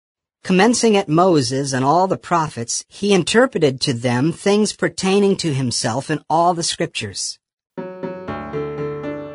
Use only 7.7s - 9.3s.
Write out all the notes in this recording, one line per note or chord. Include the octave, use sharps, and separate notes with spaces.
F#3
F#3
D2
D3
D3
D4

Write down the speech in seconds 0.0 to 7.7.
Commencing at Moses and all the prophets, he interpreted to them things pertaining to himself in all the scriptures.